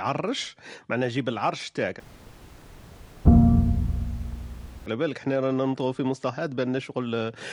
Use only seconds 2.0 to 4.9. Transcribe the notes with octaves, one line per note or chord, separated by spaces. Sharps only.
D#1 B1 F2 A#3